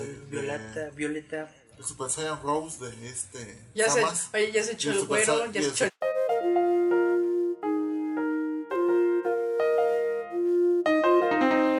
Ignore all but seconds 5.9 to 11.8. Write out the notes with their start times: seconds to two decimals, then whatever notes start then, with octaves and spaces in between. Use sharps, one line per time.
6.02 C5 D#5
6.15 C5
6.29 A#4 F5
6.42 F4
6.56 F5
6.91 A#4
7.63 D#4 G#4
8.17 A#4
8.71 G4 C5
8.76 F4
8.88 A#4
9.24 F4 A#4
9.60 D#5
9.78 F5
10.32 F4
10.86 D#4 D#5
11.03 F4 C5
11.21 F4 A#4
11.31 D#4
11.39 C4 C5
11.51 D#4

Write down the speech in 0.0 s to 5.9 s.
de- Violeta, violeta. el Super Saiyan Rose de este. Ya se, oye, ya se echó el Super güero, Sa- ya se el echó el